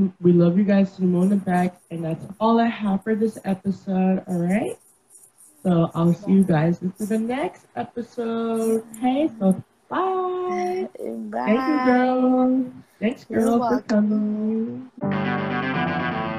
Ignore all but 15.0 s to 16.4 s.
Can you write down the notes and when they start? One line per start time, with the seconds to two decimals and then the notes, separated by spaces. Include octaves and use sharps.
15.01 G2 D3 G3 D4
15.13 A2
15.25 B2
15.38 A2
15.50 B2
15.62 C3
15.74 G1 F2 D3 E3 B3 E4
15.88 D3
16.00 B2
16.11 A2